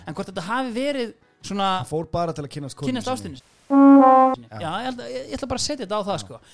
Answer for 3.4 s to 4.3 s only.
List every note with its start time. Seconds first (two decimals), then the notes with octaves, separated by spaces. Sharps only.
3.71 C#4
3.99 C4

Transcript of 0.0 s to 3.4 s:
en hvort þetta hafi verið svona Hann fór bara til að kynast konunni kynast ástinni